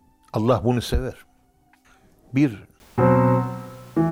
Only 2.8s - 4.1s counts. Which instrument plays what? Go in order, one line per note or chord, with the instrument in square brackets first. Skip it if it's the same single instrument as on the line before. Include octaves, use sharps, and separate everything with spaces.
[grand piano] B2 F#3 C4
E3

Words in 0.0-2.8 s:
Allah bunu sever. Bir